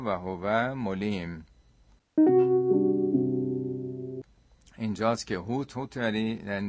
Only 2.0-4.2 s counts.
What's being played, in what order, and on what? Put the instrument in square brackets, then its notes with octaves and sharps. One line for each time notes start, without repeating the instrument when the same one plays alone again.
[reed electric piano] D#4
[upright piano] C3 [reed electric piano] F#4
[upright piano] G3 D4
C3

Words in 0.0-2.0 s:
و هو ملیم.